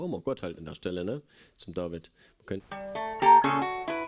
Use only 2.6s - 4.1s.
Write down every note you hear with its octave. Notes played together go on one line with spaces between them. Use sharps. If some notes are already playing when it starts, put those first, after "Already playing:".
G3
A3
A#3 G4 A4 A#5
A#2 C#3 C#4 G#4 A4
F#4
E4 B4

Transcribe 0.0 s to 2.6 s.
immer, Gott halt an der Stelle, ne? Zum David. Man